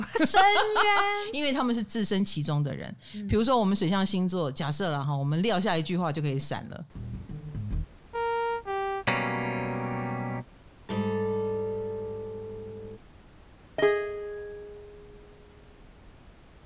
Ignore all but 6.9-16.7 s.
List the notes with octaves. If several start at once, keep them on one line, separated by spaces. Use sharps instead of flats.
D#1
F2 C#3
D3 D#3
G#2
E1 D#3
A#4
G4
B2 F#3 G3 A#3 C#4
G#2 G3 A4
G#4 D#5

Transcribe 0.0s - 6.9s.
深渊， 因为他们是置身其中的人。比如说我们水象星座，假设了哈，我们撂下一句话就可以闪了。